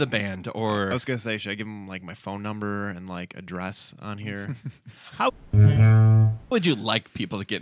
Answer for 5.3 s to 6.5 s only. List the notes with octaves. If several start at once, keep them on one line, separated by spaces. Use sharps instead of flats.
G#2
D3
A2